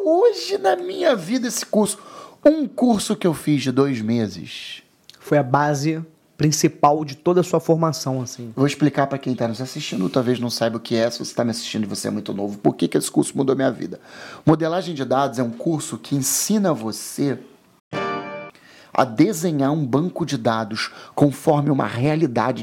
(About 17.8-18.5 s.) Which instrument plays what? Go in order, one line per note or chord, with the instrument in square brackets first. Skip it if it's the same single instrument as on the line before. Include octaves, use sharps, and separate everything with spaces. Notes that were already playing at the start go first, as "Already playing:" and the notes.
[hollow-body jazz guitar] D#3 G3 A#3 D4 [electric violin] D5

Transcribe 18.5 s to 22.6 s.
a desenhar um banco de dados conforme uma realidade